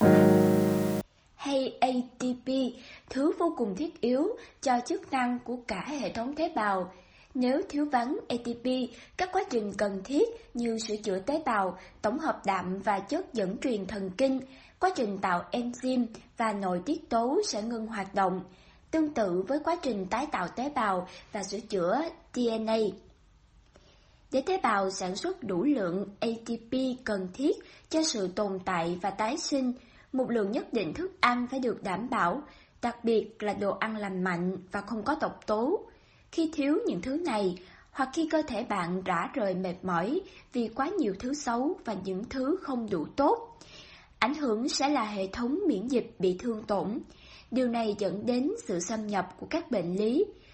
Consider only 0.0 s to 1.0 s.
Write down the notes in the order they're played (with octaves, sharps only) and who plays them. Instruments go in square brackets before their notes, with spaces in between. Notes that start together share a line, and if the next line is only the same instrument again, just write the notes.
[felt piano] G#2 D#3 F#3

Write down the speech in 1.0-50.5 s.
hay ATP, thứ vô cùng thiết yếu cho chức năng của cả hệ thống tế bào. Nếu thiếu vắng ATP, các quá trình cần thiết như sửa chữa tế bào, tổng hợp đạm và chất dẫn truyền thần kinh, quá trình tạo enzyme và nội tiết tố sẽ ngừng hoạt động, tương tự với quá trình tái tạo tế bào và sửa chữa DNA. Để tế bào sản xuất đủ lượng ATP cần thiết cho sự tồn tại và tái sinh, một lượng nhất định thức ăn phải được đảm bảo, đặc biệt là đồ ăn lành mạnh và không có độc tố. Khi thiếu những thứ này, hoặc khi cơ thể bạn rã rời mệt mỏi vì quá nhiều thứ xấu và những thứ không đủ tốt, ảnh hưởng sẽ là hệ thống miễn dịch bị thương tổn. Điều này dẫn đến sự xâm nhập của các bệnh lý,